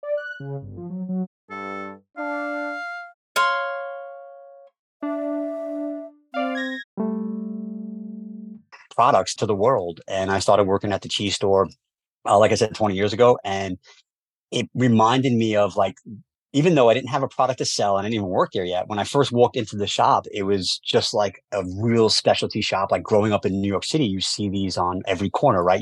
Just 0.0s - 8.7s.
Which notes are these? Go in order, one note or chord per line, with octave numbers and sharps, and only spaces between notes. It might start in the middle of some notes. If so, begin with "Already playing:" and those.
D5
F#6
C#3
G1
F3
F#3
F#3
G2 A4
D4 F5
C#5 F5 C6
D4 E5
C4 D5 F5
G#6 A#6
G3 A3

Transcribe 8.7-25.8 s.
products to the world. And I started working at the cheese store, uh, like I said, 20 years ago. And it reminded me of like even though I didn't have a product to sell and I didn't even work there yet, when I first walked into the shop, it was just like a real specialty shop. Like growing up in New York City, you see these on every corner, right?